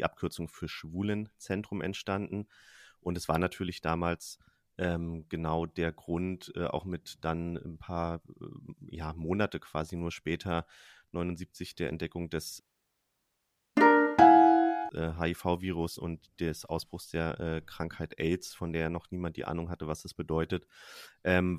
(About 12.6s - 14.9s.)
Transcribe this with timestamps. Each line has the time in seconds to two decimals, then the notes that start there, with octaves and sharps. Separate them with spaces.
13.77 D4 A#4
14.19 E4 F5 F#5 G#5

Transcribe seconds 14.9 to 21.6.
äh, HIV-Virus und des Ausbruchs der äh, Krankheit AIDS, von der noch niemand die Ahnung hatte, was das bedeutet, ähm,